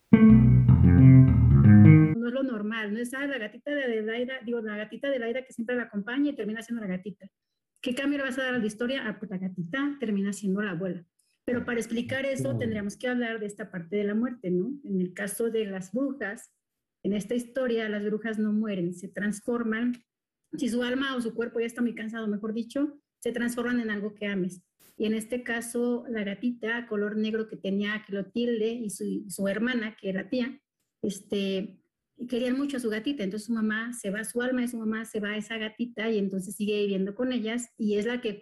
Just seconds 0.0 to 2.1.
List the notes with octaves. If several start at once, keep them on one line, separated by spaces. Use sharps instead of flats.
A3
B1
E1
F2
C3
D#1
C#2
G#2
D#3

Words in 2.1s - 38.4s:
No es lo normal, no es ah, la gatita de Laida, digo, la gatita de Laida que siempre la acompaña y termina siendo la gatita. ¿Qué cambio le vas a dar a la historia? Ah, pues la gatita termina siendo la abuela. Pero para explicar eso tendríamos que hablar de esta parte de la muerte, ¿no? En el caso de las brujas, en esta historia las brujas no mueren, se transforman. Si su alma o su cuerpo ya está muy cansado, mejor dicho, se transforman en algo que ames. Y en este caso, la gatita color negro que tenía Clotilde y su, su hermana, que era tía, este, querían mucho a su gatita, entonces su mamá se va, su alma de su mamá se va a esa gatita y entonces sigue viviendo con ellas y es la que